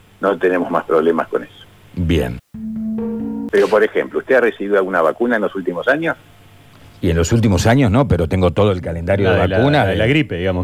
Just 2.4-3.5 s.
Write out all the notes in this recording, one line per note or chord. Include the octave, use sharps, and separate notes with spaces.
A3
A3
A#4
C#4